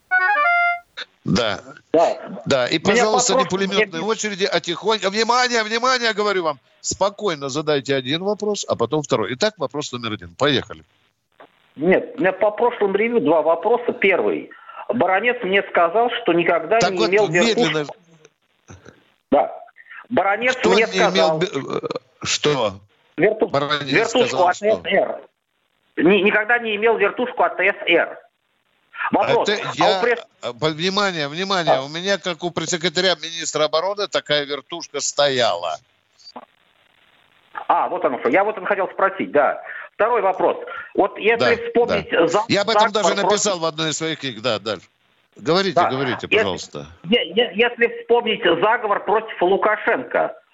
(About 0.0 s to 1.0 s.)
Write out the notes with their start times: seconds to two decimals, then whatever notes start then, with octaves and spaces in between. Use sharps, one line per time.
0.11 F#5
0.20 F#4
0.28 G#5
0.36 D5
0.44 F5